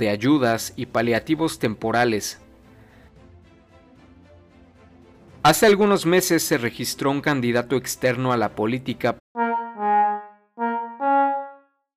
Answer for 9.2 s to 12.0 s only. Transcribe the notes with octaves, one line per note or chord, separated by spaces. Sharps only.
A#3
G#3
A#3
C#4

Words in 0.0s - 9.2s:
de ayudas y paliativos temporales. Hace algunos meses se registró un candidato externo a la política